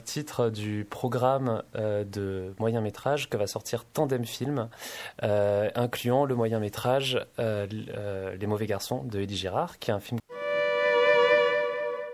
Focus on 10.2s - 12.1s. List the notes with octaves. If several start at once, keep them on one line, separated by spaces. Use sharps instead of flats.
B4 D5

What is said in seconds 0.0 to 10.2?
titre du programme euh, de moyen métrage que va sortir Tandem Film, euh, incluant le moyen métrage Les Mauvais Garçons de Eddie Girard, qui est un film